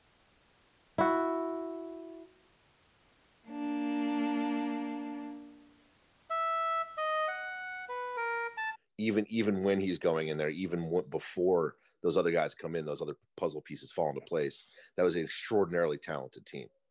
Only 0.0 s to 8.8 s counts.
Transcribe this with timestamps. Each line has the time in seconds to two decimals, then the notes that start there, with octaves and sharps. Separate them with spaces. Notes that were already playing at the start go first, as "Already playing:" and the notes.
0.98 E4 F#4
3.48 A#3 D4
6.30 E5
6.98 D#5
7.28 F#5
7.89 B4
8.16 A#4
8.57 A5